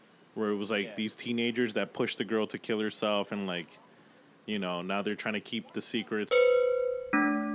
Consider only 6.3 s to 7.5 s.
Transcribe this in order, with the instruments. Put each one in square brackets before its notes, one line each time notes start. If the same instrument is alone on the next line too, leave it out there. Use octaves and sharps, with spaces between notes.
[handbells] B4 C5 C#7
A3 D4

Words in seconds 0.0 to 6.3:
where it was like Yeah. these teenagers that pushed the girl to kill herself, and like, you know, now they're trying to keep the secret.